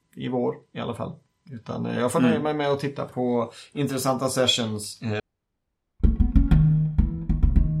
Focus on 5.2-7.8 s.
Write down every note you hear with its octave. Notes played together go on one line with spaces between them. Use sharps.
A3
B3
C#4
D#3
E3
D#3
C#3
D#3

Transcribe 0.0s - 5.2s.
i vår i alla fall. Utan jag får nöja mm. mig med att titta på intressanta sessions